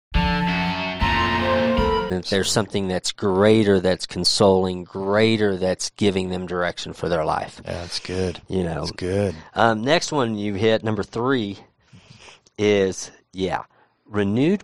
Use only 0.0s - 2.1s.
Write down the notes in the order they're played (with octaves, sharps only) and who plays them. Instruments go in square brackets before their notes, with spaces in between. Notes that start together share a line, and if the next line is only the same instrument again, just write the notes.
[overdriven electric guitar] D3 [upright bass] F3 [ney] A5
[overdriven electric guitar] F#2 F#4
[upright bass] F2 [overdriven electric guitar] A#2 A3 [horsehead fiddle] A#5 [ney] C6
[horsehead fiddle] A#3 C5
[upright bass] F#3 [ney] A4 [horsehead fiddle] A#4 [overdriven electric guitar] B5